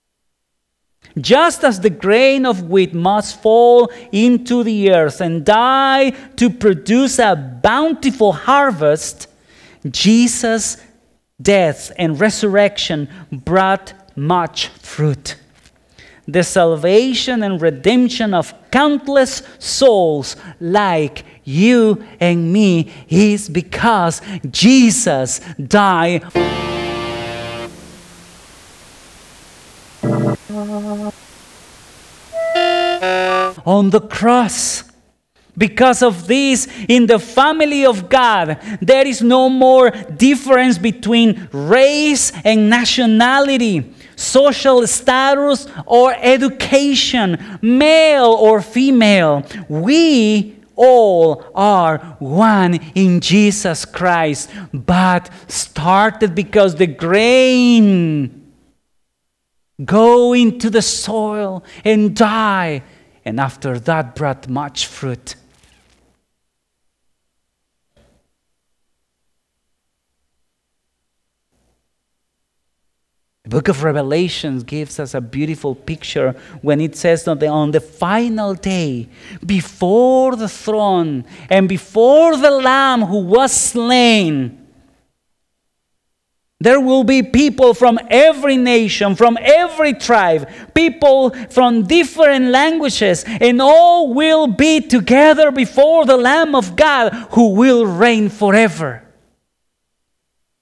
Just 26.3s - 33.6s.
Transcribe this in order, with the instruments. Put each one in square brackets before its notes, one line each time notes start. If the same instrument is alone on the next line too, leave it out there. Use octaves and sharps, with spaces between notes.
[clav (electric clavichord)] D2 [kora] F3 [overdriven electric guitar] F4 D5
[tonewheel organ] B2 D3 G3 G#3 A#3 E4
G#3
[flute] E5
[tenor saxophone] F4
F#3
[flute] D6